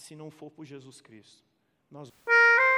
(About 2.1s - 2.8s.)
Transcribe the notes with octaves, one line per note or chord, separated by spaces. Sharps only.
A#4
C5